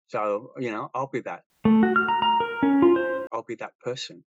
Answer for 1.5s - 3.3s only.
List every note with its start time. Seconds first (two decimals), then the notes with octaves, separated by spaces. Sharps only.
1.65 A3
1.83 F#4
1.96 F6
2.08 A#5
2.22 A#5
2.40 A#4
2.63 C#4
2.82 F4
2.96 C5